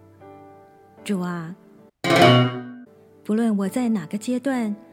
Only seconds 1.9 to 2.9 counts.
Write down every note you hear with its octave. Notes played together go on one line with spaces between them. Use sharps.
F3
E3
F3
B2